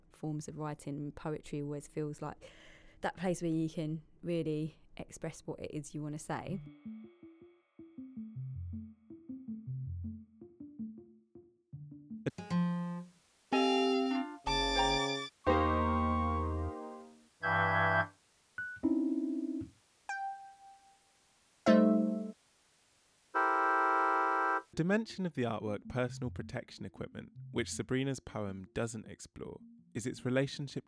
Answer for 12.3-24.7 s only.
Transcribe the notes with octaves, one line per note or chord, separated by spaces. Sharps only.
G#3
F3
C4 G4 A4 D#5 F5 G#5
D4 F4
F#1 C#3 A5 D6 A6
C5 G5 A#5
E2 A#3 D#4 G4 C5 C#6
G2 E3 E5 G6 G#6
F#6
C4 C#4 D#4 E4
G5
G3 A3 D#4 C5 E5
E4 G4 A4 A#4 C5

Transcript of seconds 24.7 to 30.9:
dimension of the artwork personal protection equipment, which Sabrina's poem doesn't explore, is its relationship